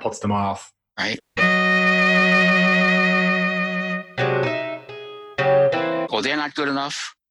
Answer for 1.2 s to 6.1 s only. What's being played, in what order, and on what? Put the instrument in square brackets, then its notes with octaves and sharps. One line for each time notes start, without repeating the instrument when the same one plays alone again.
[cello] F#3 D#5
[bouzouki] C3 F#3 G#3 D4
D#4 E5
G#4
C#3 F#3 G4
E3 A#3 C4 E4